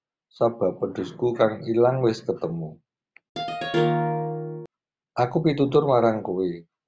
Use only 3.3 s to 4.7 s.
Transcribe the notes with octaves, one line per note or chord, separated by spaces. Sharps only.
F5
D#5
C#5
D#3 A#3 F4 A#4